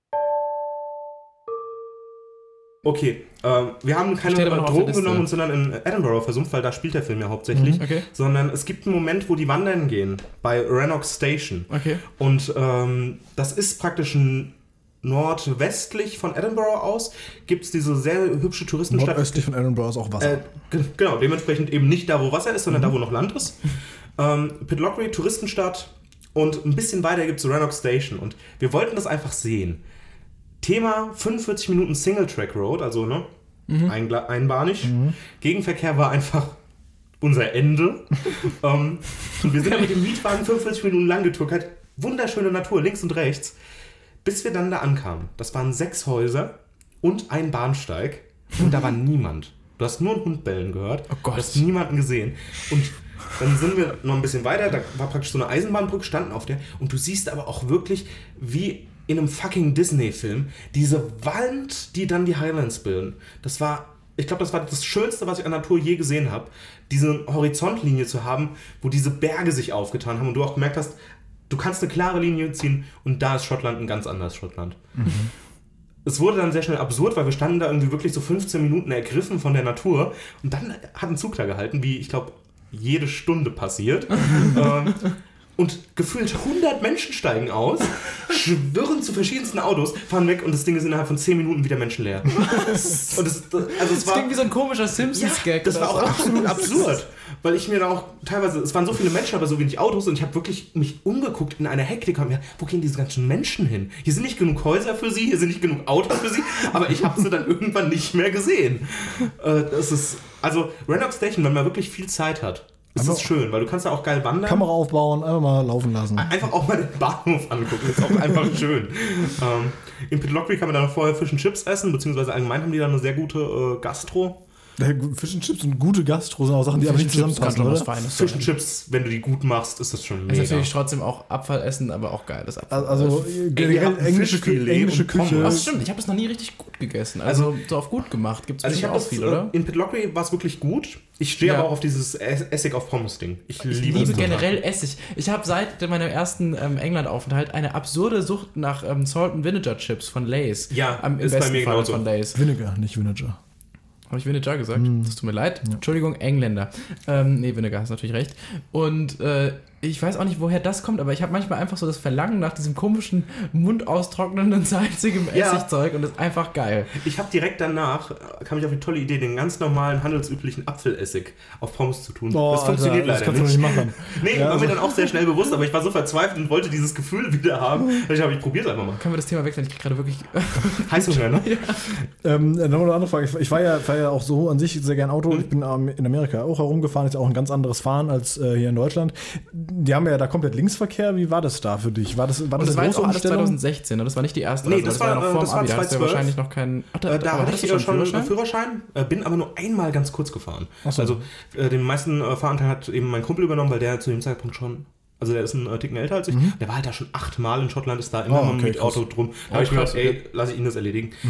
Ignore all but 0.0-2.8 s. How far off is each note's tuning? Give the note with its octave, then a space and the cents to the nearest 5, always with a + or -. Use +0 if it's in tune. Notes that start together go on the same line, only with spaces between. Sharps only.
D5 +0 A5 +0
A#4 -35 D6 +0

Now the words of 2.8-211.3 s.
Okay, ähm, wir haben keine äh, Drogen genommen und sind dann in Edinburgh versumpft, weil da spielt der Film ja hauptsächlich. Okay. Sondern es gibt einen Moment, wo die wandern gehen, bei Rannoch Station. Okay. Und ähm, das ist praktisch ein nordwestlich von Edinburgh aus, gibt es diese sehr hübsche Touristenstadt. Nordöstlich von Edinburgh ist auch Wasser. Äh, ge- genau, dementsprechend eben nicht da, wo Wasser ist, sondern da, wo noch Land ist. Ähm, Pitlochry, Touristenstadt, Und ein bisschen weiter gibt es Rannoch Station. Und wir wollten das einfach sehen. Thema 45 Minuten Single-Track Road, also ne, eingla- einbahnig. Gegenverkehr war einfach unser Ende. ähm, und wir sind dann mit dem Mietwagen 45 Minuten lang getuckert. Wunderschöne Natur, links und rechts. Bis wir dann da ankamen. Das waren sechs Häuser und ein Bahnsteig. Und da war niemand. Du hast nur einen Hund bellen gehört. Oh Gott. Du hast niemanden gesehen. Und dann sind wir noch ein bisschen weiter. Da war praktisch so eine Eisenbahnbrücke, standen auf der. Und du siehst aber auch wirklich, wie in einem fucking Disney-Film, diese Wand, die dann die Highlands bilden. Das war, ich glaube, das war das Schönste, was ich an Natur je gesehen habe. Diese Horizontlinie zu haben, wo diese Berge sich aufgetan haben und du auch gemerkt hast, du kannst eine klare Linie ziehen und da ist Schottland ein ganz anderes Schottland. Es wurde dann sehr schnell absurd, weil wir standen da irgendwie wirklich so 15 Minuten ergriffen von der Natur und dann hat ein Zug da gehalten, wie ich glaube jede Stunde passiert. ähm, und gefühlt 100 Menschen steigen aus, schwirren zu verschiedensten Autos, fahren weg und das Ding ist innerhalb von 10 Minuten wieder menschenleer. und es, also es Das war, klingt wie so ein komischer Simpsons-Gag. das oder war auch so. absolut absurd, weil ich mir da auch teilweise, es waren so viele Menschen, aber so wenig Autos und ich habe wirklich mich umgeguckt in einer Hektik und mir, wo gehen diese ganzen Menschen hin? Hier sind nicht genug Häuser für sie, hier sind nicht genug Autos für sie, aber ich habe sie dann irgendwann nicht mehr gesehen. Äh, das ist, also Randolph Station, wenn man wirklich viel Zeit hat, ist das schön, weil du kannst da auch geil wandern. Kamera aufbauen, einfach mal laufen lassen. Einfach auch mal den Bahnhof angucken, ist auch einfach schön. Ähm, in Pitlochry kann man dann vorher Fish and Chips essen, beziehungsweise allgemein haben die da eine sehr gute äh, Gastro. Fish and Chips und gute Gastro sind auch Sachen, die aber nicht zusammenpassen, oder? Feines Fish and Chips, wenn du die gut machst, ist das schon Ist mega. natürlich trotzdem auch Abfall essen, aber auch geiles Abfall. Also generell habt ein englische, Kü Fischfilet englische und Pommes. Küche. das stimmt, ich habe das noch nie richtig gut gegessen. Also, so auf gut gemacht gibt es Also ich habe auch das viel, äh, oder? in Pitlochry war es wirklich gut. Ich stehe Ja. aber auch auf dieses Ess- Essig auf Pommes Ding. Ich, Ich liebe, liebe es generell Essig. Ich habe seit meinem ersten ähm, England-Aufenthalt eine absurde Sucht nach ähm, Salt and Vinegar Chips von Lay's. Ja, Am, im ist bei besten mir Fall genauso. von Lay's. Vinegar, nicht Vinegar. Habe ich Vinegar gesagt? Das tut mir leid. Entschuldigung, Engländer. Ähm, nee, Vinegar hast natürlich recht. Und äh, ich weiß auch nicht, woher das kommt, aber ich habe manchmal einfach so das Verlangen nach diesem komischen, mundaustrocknenden, salzigen Ja. Essigzeug und das ist einfach geil. Ich habe direkt danach, äh, kam ich auf die tolle Idee, den ganz normalen, handelsüblichen Apfelessig auf Pommes zu tun. Oh, das funktioniert Alter, das leider kannst du nicht. nicht machen. Nee, Ja, war also- mir dann auch sehr schnell bewusst, aber ich war so verzweifelt und wollte dieses Gefühl wieder haben. Ich habe ich probiert einfach mal. Können wir das Thema wechseln? Ich krieg gerade wirklich. Heißhunger, ne? Ähm, dann noch eine andere Frage. Ich, ich war, ja, fahr ja auch so an sich sehr gern Auto. Ich bin ähm, in Amerika auch herumgefahren. Ist ja auch ein ganz anderes Fahren als äh, hier in Deutschland. Die haben ja da komplett Linksverkehr. Wie war das da für dich? War das, war das das war eine jetzt große Umstellung? 2016, ne? Das war nicht die erste Nee, Reise, das weil war, noch äh, vor das dem war Abi. Da 2012. wahrscheinlich noch keinen. Ach, da, Äh, da aber hatte ich schon einen Führerschein? Führerschein, äh, bin aber nur einmal ganz kurz gefahren. Ach so. Also äh, den meisten äh, Fahranteil hat eben mein Kumpel übernommen, weil der zu dem Zeitpunkt schon, also der ist ein äh, Ticken älter als ich, der war halt da schon achtmal in Schottland, ist da immer Oh, mit okay, dem Auto drum. Da Oh, habe ich mir krass, gedacht, ey, lasse ich ihn das erledigen.